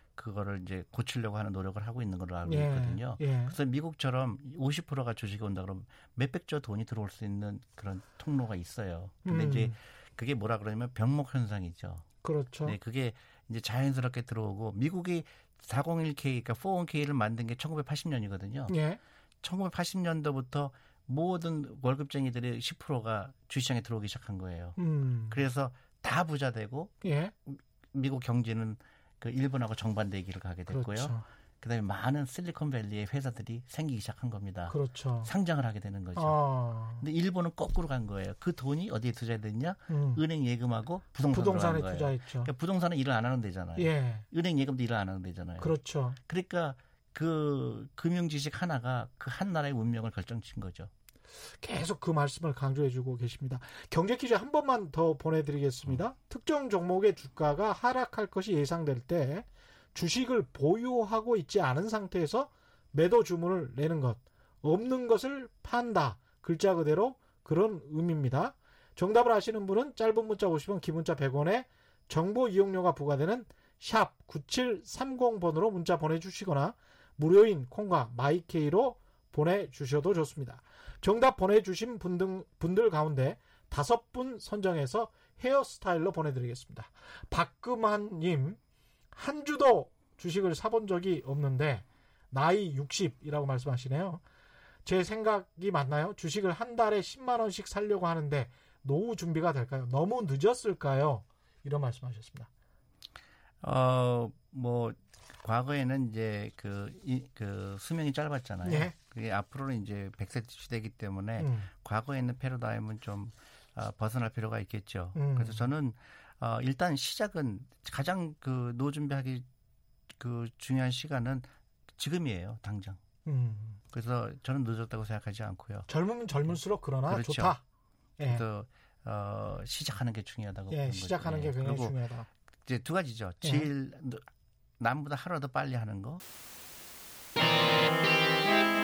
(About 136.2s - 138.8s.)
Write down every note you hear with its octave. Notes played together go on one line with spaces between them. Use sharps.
D#3 E3 C4 A#4 D5
G4
G#3 C4 E4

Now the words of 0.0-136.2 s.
그거를 이제 고치려고 하는 노력을 하고 있는 걸로 알고 예, 있거든요. 예. 그래서 미국처럼 50%가 주식이 온다 그러면 몇백조 돈이 들어올 수 있는 그런 통로가 있어요. 근데 음. 이제 그게 뭐라 그러냐면 병목 현상이죠. 그렇죠. 네, 그게 이제 자연스럽게 들어오고 미국이 401k 그러니까 401k를 만든 게 1980년이거든요. 예. 1980년도부터 모든 월급쟁이들의 10%가 주시장에 들어오기 시작한 거예요. 음. 그래서 다 부자 되고 예. 미국 경제는 그 일본하고 정반대의 길을 가게 됐고요. 그렇죠. 그다음에 많은 실리콘밸리의 회사들이 생기기 시작한 겁니다. 그렇죠. 상장을 하게 되는 거죠. 아. 근데 일본은 거꾸로 간 거예요. 그 돈이 어디에 투자됐냐? 음. 은행 예금하고 부동산으로 부동산에 간 거예요. 투자했죠. 그러니까 부동산은 일을 안 하는 데잖아요. 예. 은행 예금도 일을 안 하는 데잖아요. 그렇죠. 그러니까 그 금융 지식 하나가 그 한 나라의 운명을 결정짓는 거죠. 계속 그 말씀을 강조해주고 계십니다. 경제 퀴즈 한 번만 더 보내드리겠습니다. 음. 특정 종목의 주가가 하락할 것이 예상될 때 주식을 보유하고 있지 않은 상태에서 매도 주문을 내는 것, 없는 것을 판다. 글자 그대로 그런 의미입니다. 정답을 아시는 분은 짧은 문자 50원, 긴 문자 100원에 정보 이용료가 부과되는 샵 9730번으로 문자 보내주시거나 무료인 콩과 마이케이로 보내주셔도 좋습니다. 정답 보내주신 분들, 분들 가운데 다섯 분 선정해서 헤어스타일로 보내드리겠습니다. 박금환님, 한 주도 주식을 사본 적이 없는데, 나이 60이라고 말씀하시네요. 제 생각이 맞나요? 주식을 한 달에 10만원씩 살려고 하는데, 노후 준비가 될까요? 너무 늦었을까요? 이런 말씀하셨습니다. 어, 뭐, 과거에는 이제 그, 이, 그 수명이 짧았잖아요. 예. 그게 앞으로는 이제 100세 시대이기 때문에 음. 과거에 있는 패러다임은 좀 어, 벗어날 필요가 있겠죠. 음. 그래서 저는 어, 일단 시작은 가장 그 노 준비하기 그 중요한 시간은 지금이에요, 당장. 음. 그래서 저는 늦었다고 생각하지 않고요. 젊으면 젊을수록 그러나 그렇죠. 좋다. 예. 그래서 어, 시작하는 게 중요하다고 예, 시작하는 거죠. 게 굉장히 중요하다. 이제 두 가지죠. 예. 제일 남보다 하루라도 빨리 하는 거.